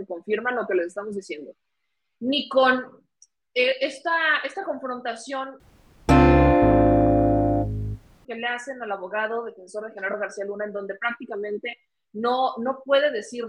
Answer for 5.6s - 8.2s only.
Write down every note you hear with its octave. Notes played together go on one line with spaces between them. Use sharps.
C#2 C4 D4 F4
G#1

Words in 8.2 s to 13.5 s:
que le hacen al abogado defensor de Genaro García Luna, en donde prácticamente no, no puede decir